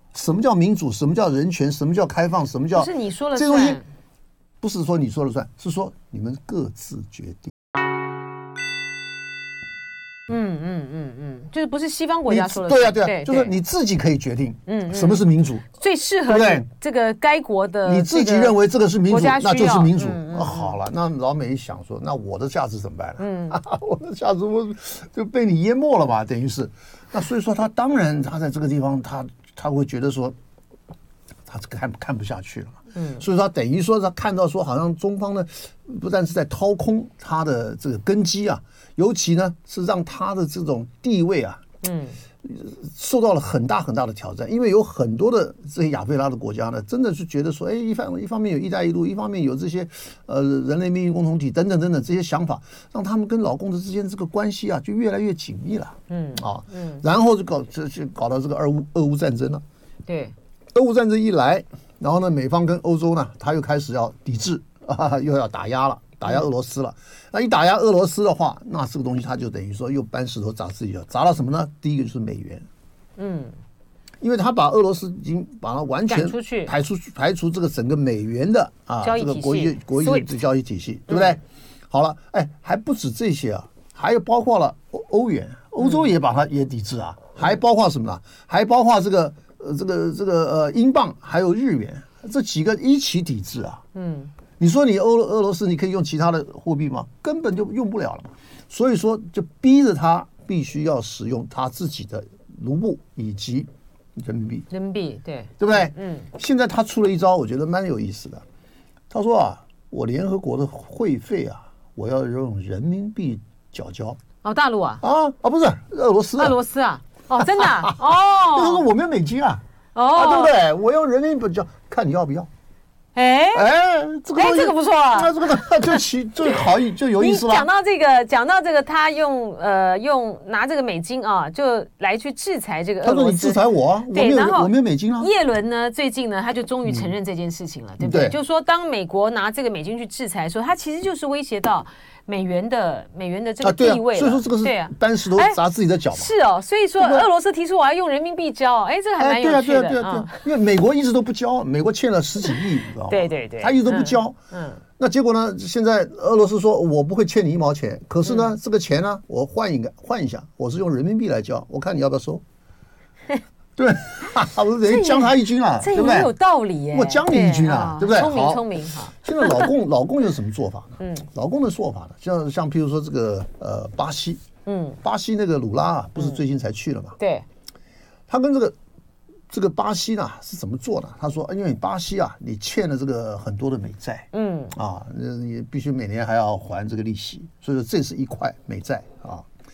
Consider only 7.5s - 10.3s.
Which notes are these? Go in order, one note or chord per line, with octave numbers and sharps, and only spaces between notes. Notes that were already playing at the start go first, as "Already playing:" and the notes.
C#3 F#4
F#6 B6 E7